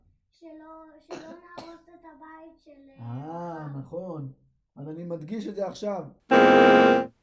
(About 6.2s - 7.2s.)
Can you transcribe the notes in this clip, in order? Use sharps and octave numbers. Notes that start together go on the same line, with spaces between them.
E2 A#2 G#3 A#3 C4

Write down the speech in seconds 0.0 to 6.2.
שלא, שלא נהרוס את הבית של... אה, נכון. אז אני מדגיש את זה עכשיו,